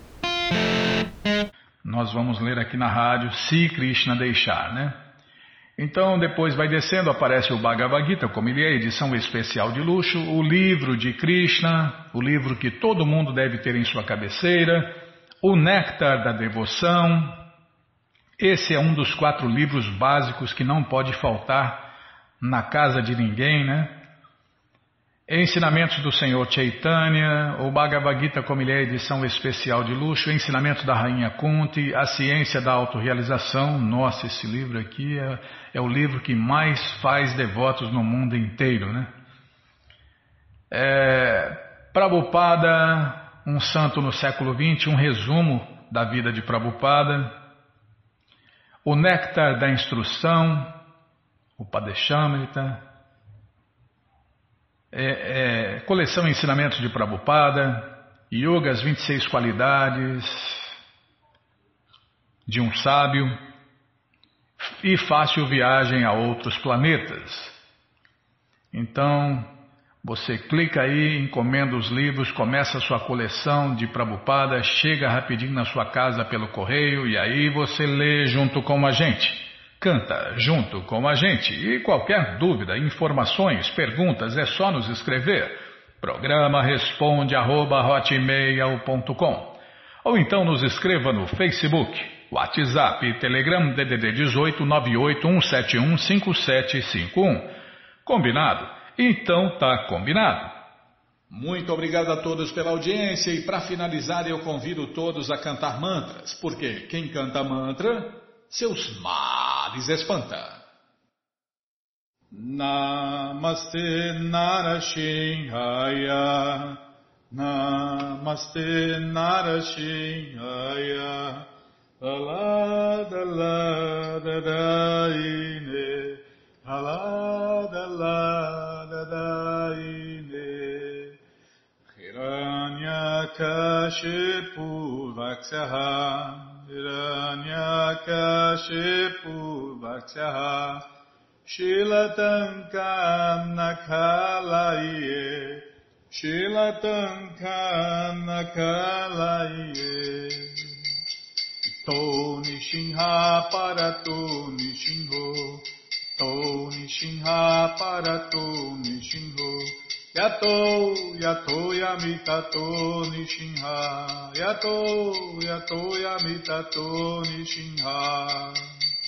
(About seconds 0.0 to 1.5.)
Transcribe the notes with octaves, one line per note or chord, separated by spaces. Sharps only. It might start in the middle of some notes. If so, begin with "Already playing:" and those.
F4
F3 A3
G#3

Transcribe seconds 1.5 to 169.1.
nós vamos ler aqui na rádio, se Krishna deixar, né? Então, depois vai descendo, aparece o Bhagavad Gita, como ele é, edição especial de luxo, o livro de Krishna, o livro que todo mundo deve ter em sua cabeceira, o Néctar da Devoção, esse é um dos quatro livros básicos que não pode faltar na casa de ninguém, né? Ensinamentos do Senhor Chaitanya, o Bhagavad Gita como ele é edição especial de luxo, Ensinamentos da Rainha Kunti, A Ciência da Autorrealização. Nossa, esse livro aqui é, é o livro que mais faz devotos no mundo inteiro, né? É, Prabhupada, um santo no século XX, um resumo da vida de Prabhupada o néctar da instrução, o Padeshamrita, é, é, coleção Ensinamentos de Prabhupada, Yoga, as 26 qualidades de um sábio e fácil viagem a outros planetas. Então, você clica aí, encomenda os livros, começa a sua coleção de Prabupada, chega rapidinho na sua casa pelo correio e aí você lê junto com a gente. Canta junto com a gente. E qualquer dúvida, informações, perguntas, é só nos escrever. Programa responde arroba, Ou então nos escreva no Facebook, WhatsApp, Telegram DDD 18 981715751. Combinado? Então tá combinado. Muito obrigado a todos pela audiência e para finalizar eu convido todos a cantar mantras, porque quem canta mantra, seus males espanta. Namaste Narashinhaya Namaste Narashinhaya Alada Lada Daine Alada Hiranyakashipu Vaksyaha Shilatankam Nakalaye Shilatankam Nakalaye Ito Nishinha Parato Nishinho To Nishinha Parato Nishinho Yato Yato Yamitato Nishinha. Yato Yato Yamitato Nishinha.